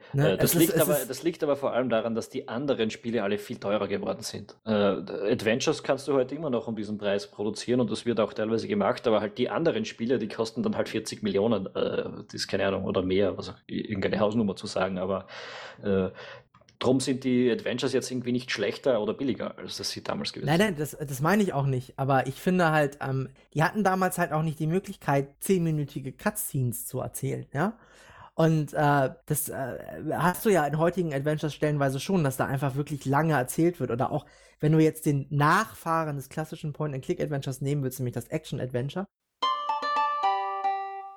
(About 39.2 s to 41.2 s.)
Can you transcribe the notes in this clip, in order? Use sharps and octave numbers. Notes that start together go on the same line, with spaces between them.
D5 C6
A5
D5
A5
G4 B5
G4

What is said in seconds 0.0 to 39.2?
Ne? Äh, das, liegt ist, aber, das liegt aber vor allem daran, dass die anderen Spiele alle viel teurer geworden sind. Äh, Adventures kannst du heute immer noch um diesen Preis produzieren und das wird auch teilweise gemacht, aber halt die anderen Spiele, die kosten dann halt 40 Millionen, äh, das ist keine Ahnung, oder mehr, was auch, irgendeine Hausnummer zu sagen, aber äh, Drum sind die Adventures jetzt irgendwie nicht schlechter oder billiger, als das sie damals gewesen sind. Nein, nein, das, das meine ich auch nicht. Aber ich finde halt, ähm, die hatten damals halt auch nicht die Möglichkeit, zehnminütige Cutscenes zu erzählen, ja. Und äh, das äh, hast du ja in heutigen Adventures stellenweise schon, dass da einfach wirklich lange erzählt wird. Oder auch, wenn du jetzt den Nachfahren des klassischen Point-and-Click-Adventures nehmen willst, nämlich das Action-Adventure.